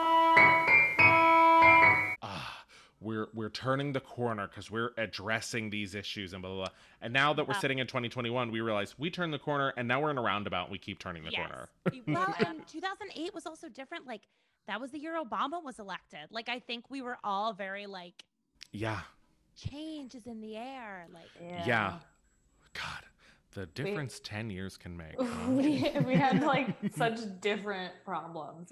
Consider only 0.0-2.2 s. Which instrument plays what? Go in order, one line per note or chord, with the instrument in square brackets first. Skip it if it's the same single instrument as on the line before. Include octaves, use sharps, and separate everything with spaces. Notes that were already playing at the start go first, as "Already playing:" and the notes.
Already playing: [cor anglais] E4
[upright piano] B6 C#7
C7 D7
[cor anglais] E4 [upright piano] C#7 D#7
[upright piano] C7 D7
B6 C#7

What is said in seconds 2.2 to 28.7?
ah, we're we're turning the corner because we're addressing these issues and blah blah blah. And now that we're Yeah. sitting in 2021, we realize we turned the corner and now we're in a roundabout and we keep turning the corner. well, and 2008 was also different. Like that was the year Obama was elected. Like I think we were all very like Yeah. change is in the air. Like Yeah. God, the difference 10 years can make. huh? we, we had like such different problems